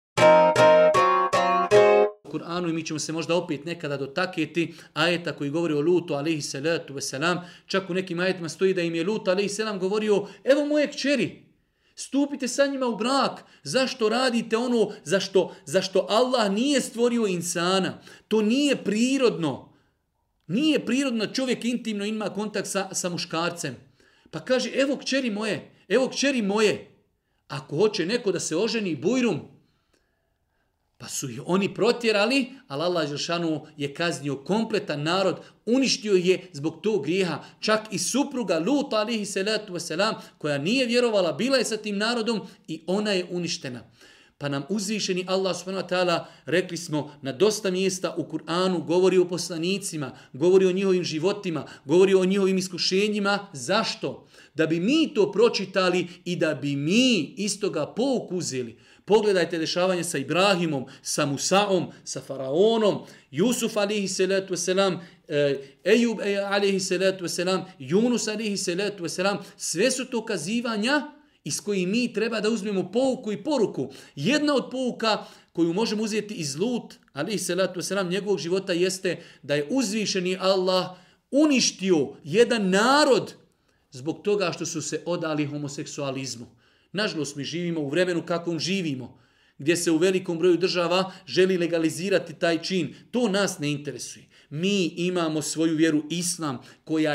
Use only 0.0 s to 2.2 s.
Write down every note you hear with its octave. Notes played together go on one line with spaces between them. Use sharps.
F3 C4 D#4 A#4
F3 C4 D#4 A#4
F#3 C4 F4
F#3 C4 F4
G#3 C#4 F#4 C5